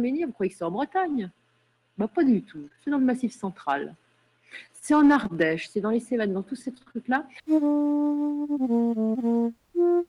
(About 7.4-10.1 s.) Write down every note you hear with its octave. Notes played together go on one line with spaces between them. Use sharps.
D#4
D4
D4
C4
A#3
A3
C4
A#3
F4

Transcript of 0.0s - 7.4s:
menhirs? Vous croyez que c'est en Bretagne? Bah, Pas du tout, c'est dans le Massif central. C'est en Ardèche, c'est dans les Cévennes, dans tous ces trucs-là.